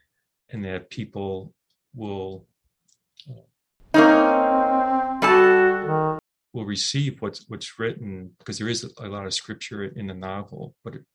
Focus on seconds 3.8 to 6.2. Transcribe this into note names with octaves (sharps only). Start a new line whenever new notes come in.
A#3 C4 C#4 D#4
G3 F#4 A4 A5
D#3